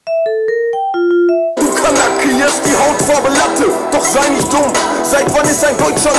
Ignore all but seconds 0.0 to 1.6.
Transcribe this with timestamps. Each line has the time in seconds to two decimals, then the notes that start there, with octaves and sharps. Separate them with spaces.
0.07 E5
0.26 A4
0.48 A#4
0.73 G5
0.94 F4
1.11 F4
1.29 E5